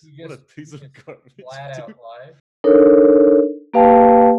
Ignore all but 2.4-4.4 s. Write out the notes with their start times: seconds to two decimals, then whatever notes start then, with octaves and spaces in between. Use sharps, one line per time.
2.64 D4 D#4 A4 A#4 C#5
3.74 A#3 G4 B4 F5 G5 A5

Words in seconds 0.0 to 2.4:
He what a piece of just garbage. flat dude. out lied.